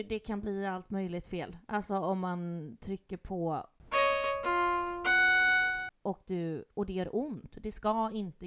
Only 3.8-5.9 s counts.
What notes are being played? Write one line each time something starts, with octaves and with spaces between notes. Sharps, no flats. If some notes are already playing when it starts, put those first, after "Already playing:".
C#5 D#5
F4
F#5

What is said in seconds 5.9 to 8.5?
och, du, och det gör ont. Det ska inte